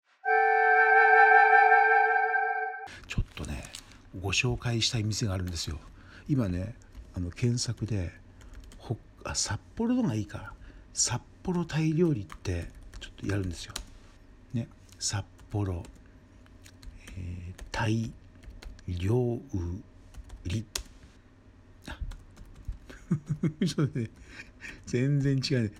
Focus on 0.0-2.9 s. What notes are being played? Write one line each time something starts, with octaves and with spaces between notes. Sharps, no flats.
A4 F#5 G5 G6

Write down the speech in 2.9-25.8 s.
ちょっとねご紹介したい店があるんですよ。今ねあの検索でほあ札幌のがいいか。札幌タイ料理ってちょっとやるんですよ。ね。札幌、えー、タイ料理。ね全然違うね。